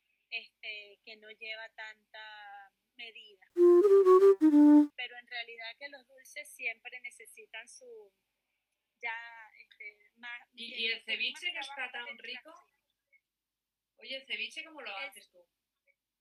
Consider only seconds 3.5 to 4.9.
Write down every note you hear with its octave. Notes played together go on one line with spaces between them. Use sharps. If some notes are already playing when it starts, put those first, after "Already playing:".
F4
G#4
G4
F#4
G4
D#4
D4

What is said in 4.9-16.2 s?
Pero en realidad que los dulces siempre necesitan su ya este, más... ¿Y- el más ceviche que está tan rico? Oye, ¿el ceviche cómo lo Es- haces tú?